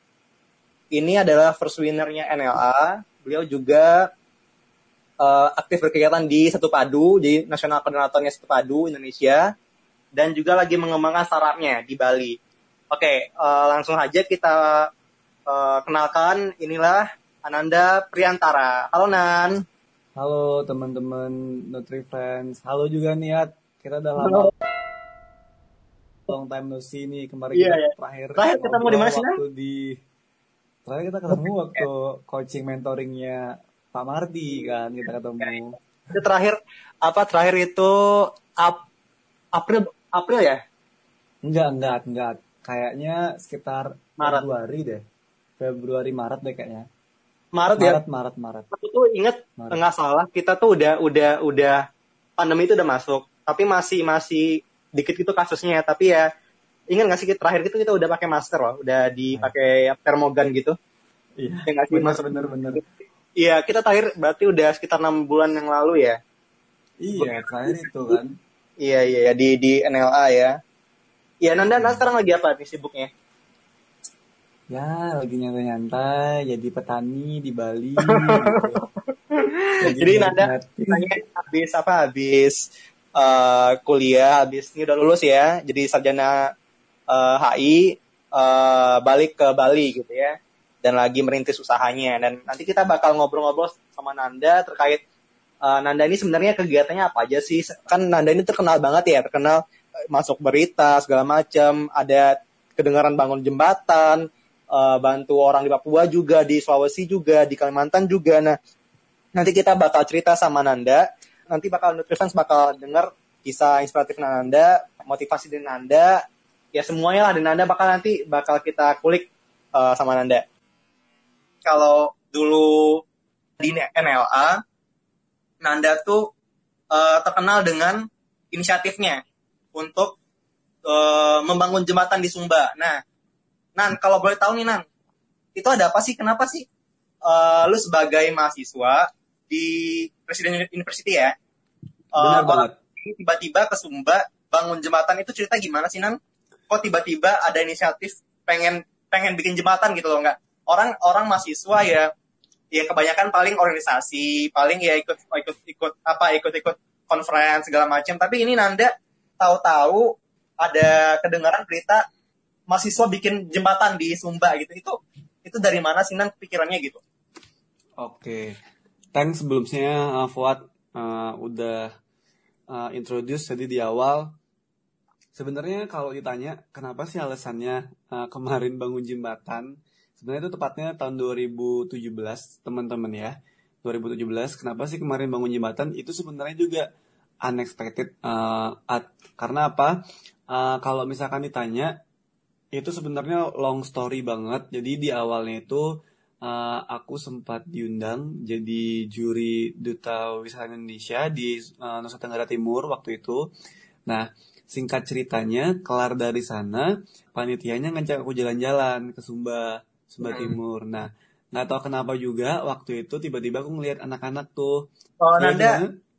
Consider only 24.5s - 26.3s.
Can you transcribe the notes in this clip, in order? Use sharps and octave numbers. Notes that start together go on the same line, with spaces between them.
E5 F5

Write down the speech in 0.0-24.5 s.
Ini adalah first winnernya NLA. Beliau juga uh, aktif berkegiatan di Satu Padu, di Nasional Koordinatornya Satu Padu Indonesia, dan juga lagi mengembangkan startupnya di Bali. Oke, uh, langsung aja kita uh, kenalkan. Inilah Ananda Priantara. Halo Nan. Halo teman-teman Nutri Friends. Halo juga Niat. Kita udah lama Halo.